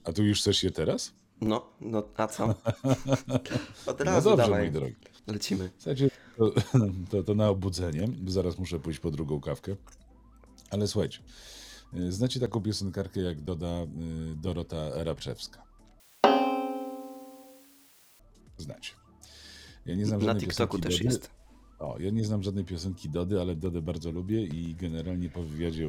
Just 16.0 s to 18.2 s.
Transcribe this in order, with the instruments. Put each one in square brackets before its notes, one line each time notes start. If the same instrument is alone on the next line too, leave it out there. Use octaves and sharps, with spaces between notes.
[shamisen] C#3 [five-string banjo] C4